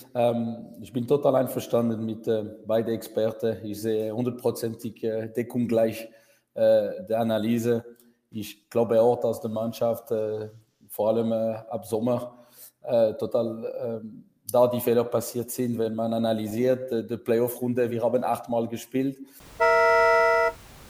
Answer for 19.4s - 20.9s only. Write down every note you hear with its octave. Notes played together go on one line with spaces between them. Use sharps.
A#4 E5